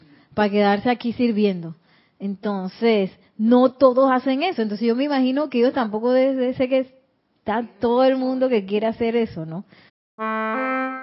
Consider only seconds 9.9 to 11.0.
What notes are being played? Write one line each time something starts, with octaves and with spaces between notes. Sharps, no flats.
A3
C4